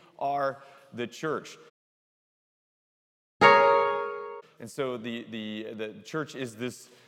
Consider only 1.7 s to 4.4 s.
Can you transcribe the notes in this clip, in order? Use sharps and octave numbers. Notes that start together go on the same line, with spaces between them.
G#4 A#4 C#5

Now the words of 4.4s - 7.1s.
And so, the, the, the church is this,